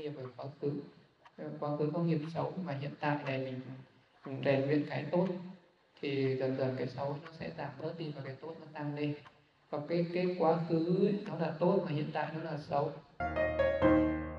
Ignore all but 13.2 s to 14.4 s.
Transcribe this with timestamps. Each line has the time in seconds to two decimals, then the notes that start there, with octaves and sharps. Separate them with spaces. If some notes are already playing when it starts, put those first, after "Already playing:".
Already playing: D#2 D#3 F5
13.36 D#5
13.59 C#5
13.82 D#2 D#3 C5